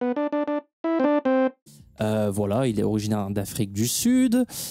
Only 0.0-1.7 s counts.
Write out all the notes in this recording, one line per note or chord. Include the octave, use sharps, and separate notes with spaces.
B3
D4
D4
D4
E4
C4
D4
C4